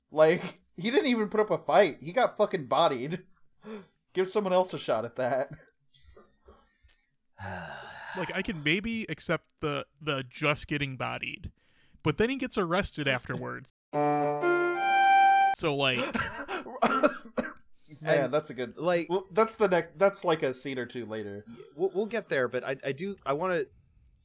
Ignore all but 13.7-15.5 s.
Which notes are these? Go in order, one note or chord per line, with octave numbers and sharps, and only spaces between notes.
D3
F4
G5